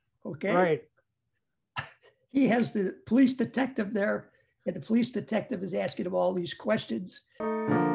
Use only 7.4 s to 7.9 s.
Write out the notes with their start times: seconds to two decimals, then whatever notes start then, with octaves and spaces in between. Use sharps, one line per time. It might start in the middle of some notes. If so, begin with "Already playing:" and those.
Already playing: A3 D#4
7.68 D3 F3 A#3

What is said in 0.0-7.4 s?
Okay. Right. He has the police detective there, and the police detective is asking him all these questions.